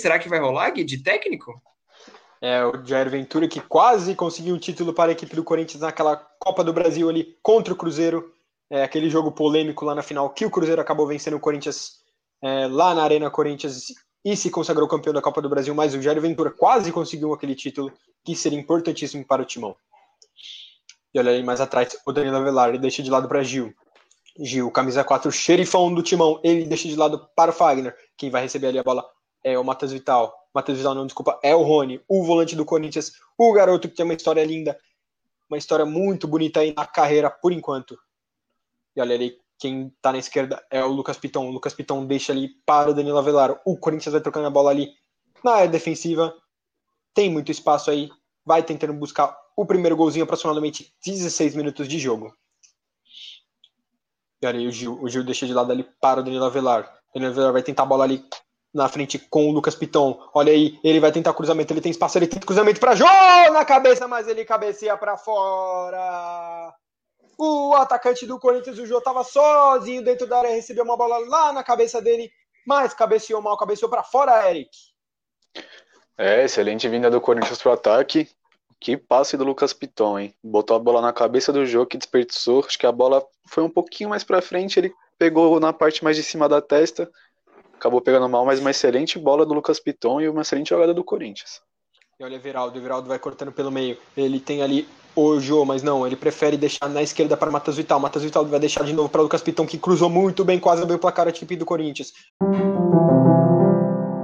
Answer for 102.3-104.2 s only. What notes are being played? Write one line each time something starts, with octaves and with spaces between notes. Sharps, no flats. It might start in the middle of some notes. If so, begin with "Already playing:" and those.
G3
G3
F3
E3
C3
E3
F3
G3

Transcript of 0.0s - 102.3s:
Será que vai rolar, Gui, de técnico? É, o Jair Ventura, que quase conseguiu um título para a equipe do Corinthians naquela Copa do Brasil ali contra o Cruzeiro. É, aquele jogo polêmico lá na final, que o Cruzeiro acabou vencendo o Corinthians é, lá na Arena Corinthians e se consagrou campeão da Copa do Brasil, mas o Jair Ventura quase conseguiu aquele título que seria importantíssimo para o Timão. E olha aí mais atrás, o Danilo Avelar, deixa de lado para Gil. Gil, camisa 4, xerifão do Timão, ele deixa de lado para o Fagner. Quem vai receber ali a bola é o Matheus Vital. Matheus Vital, não, desculpa, é o Rony, o volante do Corinthians, o garoto que tem uma história linda, uma história muito bonita aí na carreira, por enquanto. E olha ali, quem tá na esquerda é o Lucas Piton. O Lucas Piton deixa ali para o Danilo Avelar. O Corinthians vai trocando a bola ali na área defensiva. Tem muito espaço aí. Vai tentando buscar o primeiro golzinho, aproximadamente 16 minutos de jogo. E olha aí o Gil. O Gil deixa de lado ali para o Danilo Avelar. O Danilo Avelar vai tentar a bola ali na frente com o Lucas Piton. Olha aí, ele vai tentar cruzamento, ele tem espaço, ele tenta cruzamento para Jô na cabeça, mas ele cabeceia para fora. O atacante do Corinthians, o Jô, estava sozinho dentro da área, recebeu uma bola lá na cabeça dele, mas cabeceou mal, cabeceou para fora, Eric. É, excelente vinda do Corinthians pro ataque. Que passe do Lucas Piton, hein? Botou a bola na cabeça do Jô, que desperdiçou. Acho que a bola foi um pouquinho mais para frente, ele pegou na parte mais de cima da testa acabou pegando mal, mas uma excelente bola do Lucas Piton e uma excelente jogada do Corinthians. E olha, Everaldo, Everaldo vai cortando pelo meio. Ele tem ali o Jô, mas não, ele prefere deixar na esquerda para Matheus Vital. Matheus Vital vai deixar de novo para Lucas Piton, que cruzou muito bem, quase abriu o placar a equipe do Corinthians.